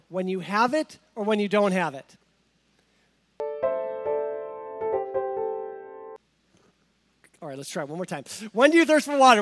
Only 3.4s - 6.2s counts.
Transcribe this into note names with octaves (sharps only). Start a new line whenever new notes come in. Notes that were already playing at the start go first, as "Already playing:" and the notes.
Already playing: A4 D5
C5 E5
A4 D5
A4
G4 C5
G4 C5
A4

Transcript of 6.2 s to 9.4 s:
All right, let's try one more time. When do you thirst for water?